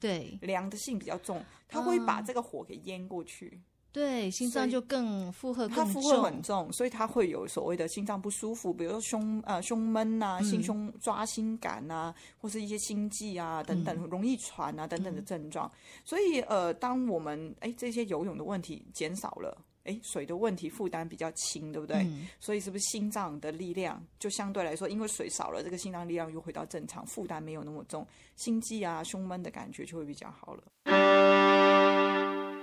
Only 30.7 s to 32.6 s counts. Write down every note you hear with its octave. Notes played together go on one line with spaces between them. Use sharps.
G3 D4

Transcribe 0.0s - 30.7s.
对，凉的性比较重，它会把这个火给淹过去。啊对，心脏就更负荷更重，它负荷很重，所以它会有所谓的心脏不舒服，比如说胸呃胸闷呐、啊、心胸抓心感呐、啊，嗯、或是一些心悸啊等等，容易喘啊等等的症状。嗯、所以呃，当我们哎这些游泳的问题减少了。哎，水的问题负担比较轻，对不对？嗯、所以是不是心脏的力量就相对来说，因为水少了，这个心脏力量又回到正常，负担没有那么重，心悸啊、胸闷的感觉就会比较好了。